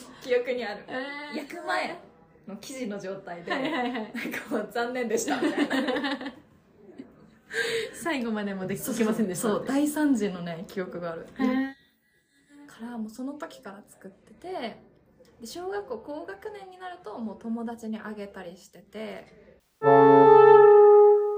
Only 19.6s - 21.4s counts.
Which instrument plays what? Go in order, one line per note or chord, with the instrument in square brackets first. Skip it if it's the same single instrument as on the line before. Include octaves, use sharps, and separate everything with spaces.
[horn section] C#3 [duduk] A4
[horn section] G#4